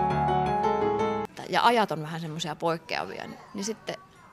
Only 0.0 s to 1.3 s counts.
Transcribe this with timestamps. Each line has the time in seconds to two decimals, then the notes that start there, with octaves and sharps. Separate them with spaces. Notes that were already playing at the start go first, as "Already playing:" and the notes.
Already playing: D2 F#3 A3 G#5
0.10 D2 G#5
0.28 F#3 F#5
0.46 G#3 G#5
0.63 G#3 A4
0.81 A2 G#4
0.99 G#3 A4